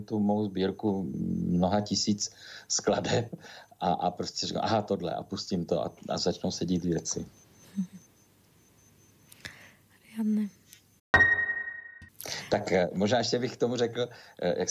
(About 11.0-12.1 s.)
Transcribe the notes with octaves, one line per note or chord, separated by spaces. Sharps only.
A#6